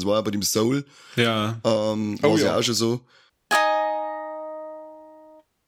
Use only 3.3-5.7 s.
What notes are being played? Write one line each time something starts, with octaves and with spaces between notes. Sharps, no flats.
D#4 F#4 D#5 G#5